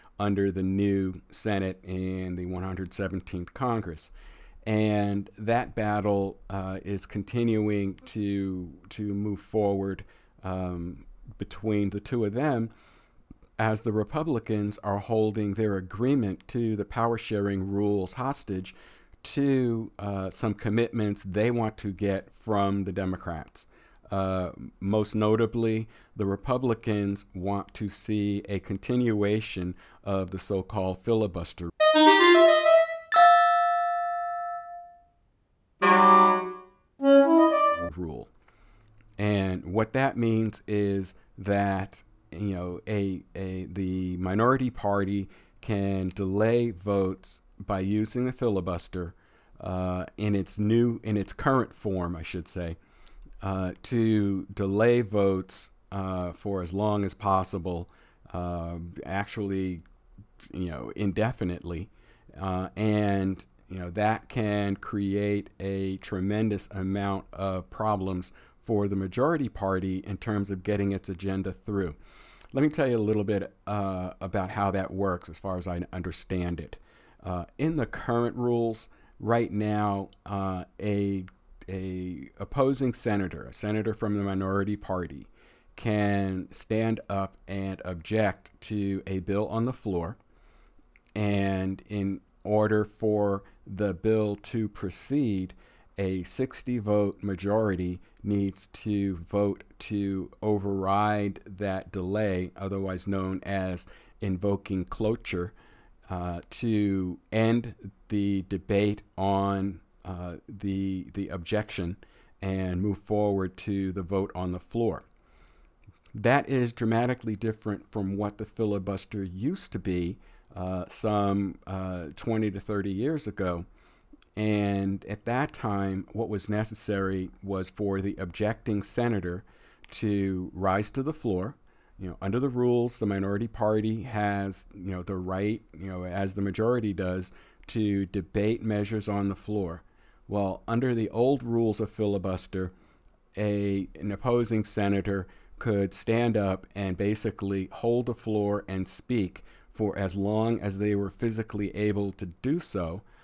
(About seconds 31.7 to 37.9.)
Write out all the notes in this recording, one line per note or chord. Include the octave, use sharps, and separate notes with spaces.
D#5
D#4
G4
F4
E5
D#5
E5
F5 E6 A6
F#3 G3 D#4 B5 D6
C#4
E4
D#5
D5
F2